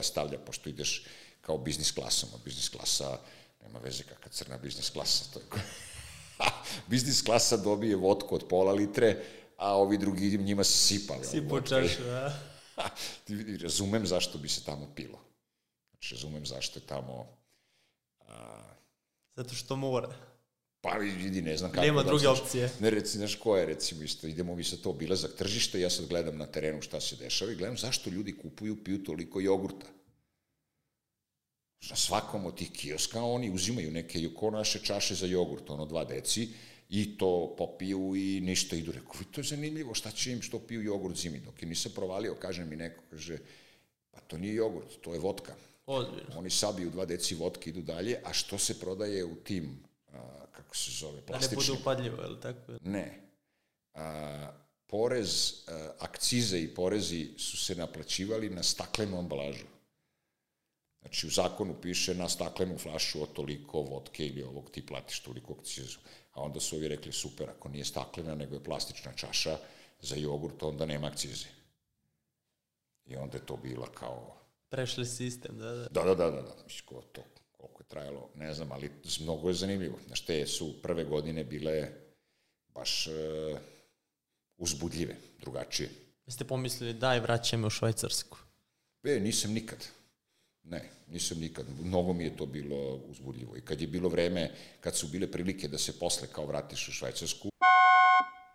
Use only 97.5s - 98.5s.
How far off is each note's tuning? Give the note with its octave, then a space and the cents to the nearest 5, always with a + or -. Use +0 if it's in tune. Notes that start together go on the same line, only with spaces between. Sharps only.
F#5 +0 C6 +40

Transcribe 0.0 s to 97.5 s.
stavlja, pošto ideš kao biznis klasom, a biznis klasa nema veze kakva crna biznis klasa, to je biznis klasa dobije vodku od pola litre, a ovi drugi njima se sipali. Sipo čašu, da. Ti razumem zašto bi se tamo pilo. Znači, razumem zašto je tamo... A... Zato što mora. Pa vidi, ne znam kako. Nema da, druge opcije. Ne, reci, znaš ko je, recimo, isto, idemo mi sa to obilazak tržišta, ja sad gledam na terenu šta se dešava i gledam zašto ljudi kupuju, piju toliko jogurta na svakom od tih kioska oni uzimaju neke ko naše čaše za jogurt, ono dva deci, i to popiju i ništa idu. Rekao, to je zanimljivo, šta će im što piju jogurt zimi? Dok je nisam provalio, kaže mi neko, kaže, pa to nije jogurt, to je vodka. Ozbiljno. Oni sabiju dva deci vodke, idu dalje, a što se prodaje u tim, a, kako se zove, plastičnim? Da ne bude upadljivo, je li tako? Ne. A, porez, a, akcize i porezi su se naplaćivali na staklenu ambalažu. Znači, u zakonu piše na staklenu flašu od toliko vodke ili ovog ti platiš toliko akcizu. A onda su ovi rekli, super, ako nije staklena, nego je plastična čaša za jogurt, onda nema akcize. I onda je to bila kao... Prešli sistem, da, da. Da, da, da, da, da. Mislim, ko to, koliko je trajalo, ne znam, ali mnogo je zanimljivo. Znaš, te su prve godine bile baš uh, uzbudljive, drugačije. Jeste pomislili, daj, vraćaj me u Švajcarsku? E, nisam nikad Ne, nisam nikad. Mnogo mi je to bilo uzbudljivo. I kad je bilo vreme, kad su bile prilike da se posle kao vratiš u Švajcarsku,